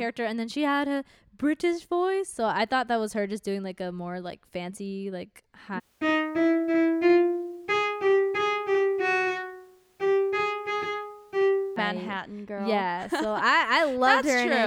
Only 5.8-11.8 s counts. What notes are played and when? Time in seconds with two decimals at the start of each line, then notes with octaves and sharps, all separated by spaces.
6.02 D#4
6.35 E4
6.68 E4
7.02 F4
7.69 G#4
8.01 G4
8.35 G#4
8.67 G4
9.01 F#4
10.00 G4
10.33 G#4
10.67 G#4
11.33 G4